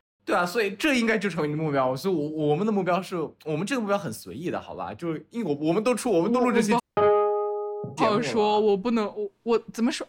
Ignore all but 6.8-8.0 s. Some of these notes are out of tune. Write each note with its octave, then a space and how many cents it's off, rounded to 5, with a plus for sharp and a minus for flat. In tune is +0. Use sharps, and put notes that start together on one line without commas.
G#4 +0 D#5 -5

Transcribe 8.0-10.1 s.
不好说，我不能，我我怎么说？